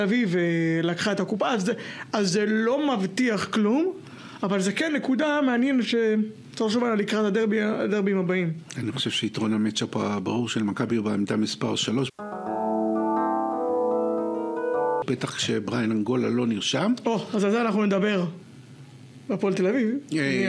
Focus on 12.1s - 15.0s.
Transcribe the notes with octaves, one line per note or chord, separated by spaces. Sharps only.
G#3
F#3
A2
D4
C4
B3
A2
E5
D#4
A#4
B4
D3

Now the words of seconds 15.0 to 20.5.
בטח כשבריין אנגולה לא נרשם. או, אז על זה אנחנו נדבר. בהפועל תל אביב, אה,